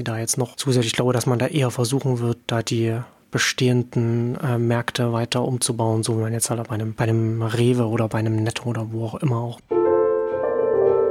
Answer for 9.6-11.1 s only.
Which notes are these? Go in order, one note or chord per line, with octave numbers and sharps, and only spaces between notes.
F4 A4
A4 C5
C5
A#4 D5
A4 C5
G4 A#4
D5
A4 C5